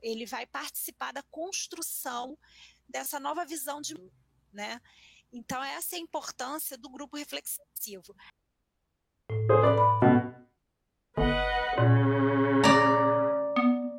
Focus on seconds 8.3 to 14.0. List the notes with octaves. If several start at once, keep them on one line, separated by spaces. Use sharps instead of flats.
A2
G#4 C5
B4 D5
B5
B2
G1 B4 D#5 F#5
A#2 C#3
D5 A#5
B3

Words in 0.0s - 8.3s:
Ele vai participar da construção dessa nova visão de né? Então, essa é a importância do grupo reflexivo.